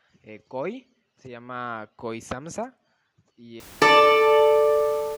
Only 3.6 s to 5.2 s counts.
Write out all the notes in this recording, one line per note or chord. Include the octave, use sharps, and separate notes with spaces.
A4 D5